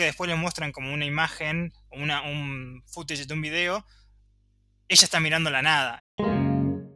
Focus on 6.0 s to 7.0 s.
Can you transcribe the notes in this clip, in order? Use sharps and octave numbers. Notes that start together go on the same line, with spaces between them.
F#2 C#3 G#3 A#3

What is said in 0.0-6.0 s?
después le muestran como una imagen, una, un footage de un video, ella está mirando la nada.